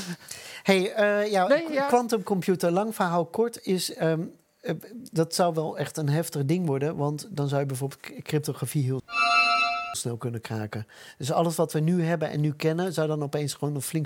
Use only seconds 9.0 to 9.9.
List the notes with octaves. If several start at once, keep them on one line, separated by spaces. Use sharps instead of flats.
F5 D6 E6 F6